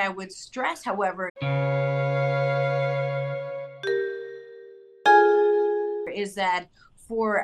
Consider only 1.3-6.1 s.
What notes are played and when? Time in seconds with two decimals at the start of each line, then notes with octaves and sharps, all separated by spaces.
1.42 C#3 B4 C#5 F5
3.83 G4 A#4
5.06 F4 G#4 A4 G#5